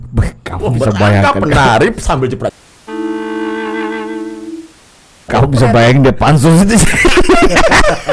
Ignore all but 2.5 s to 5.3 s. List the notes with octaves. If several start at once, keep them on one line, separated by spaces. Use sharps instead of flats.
A3 D#4 E4